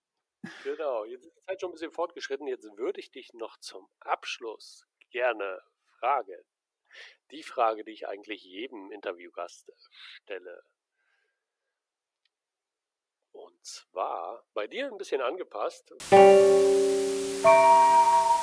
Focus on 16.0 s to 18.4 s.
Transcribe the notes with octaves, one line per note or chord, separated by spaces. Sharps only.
G3 C#4
E5 A#5 C#6 D7